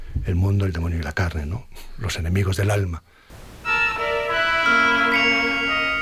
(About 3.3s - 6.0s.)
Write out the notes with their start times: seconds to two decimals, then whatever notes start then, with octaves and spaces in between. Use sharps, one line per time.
3.66 A#4 A5 E6
3.99 A#4 D5 E5
4.29 E4 E5 F#6
4.66 A#3 C#4 F6
5.12 B6 C#7 F7
5.69 D#5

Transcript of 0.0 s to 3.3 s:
el, mundo, el demonio y la carne, ¿no? Los enemigos del alma.